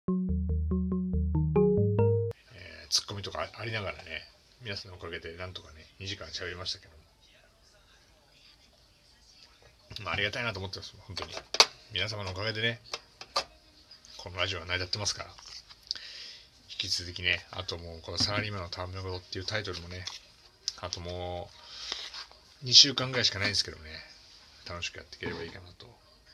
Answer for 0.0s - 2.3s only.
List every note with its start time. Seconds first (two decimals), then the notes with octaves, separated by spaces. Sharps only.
0.08 F#3
0.29 D#2
0.49 D#2
0.71 F#3
0.92 F#3
1.13 D#2
1.35 D#3
1.56 F#3 G#4
1.77 G#2
1.99 G#2 A#4